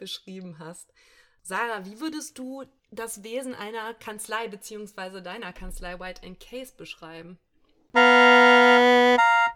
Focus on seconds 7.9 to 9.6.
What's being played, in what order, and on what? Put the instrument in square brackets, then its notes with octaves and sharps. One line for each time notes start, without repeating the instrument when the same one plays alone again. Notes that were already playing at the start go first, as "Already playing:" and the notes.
[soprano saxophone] B3 [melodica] F5 A#5
[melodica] F5 [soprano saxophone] A#5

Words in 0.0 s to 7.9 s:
beschrieben hast. Sarah, wie würdest du das Wesen einer Kanzlei beziehungsweise deiner Kanzlei White Case beschreiben?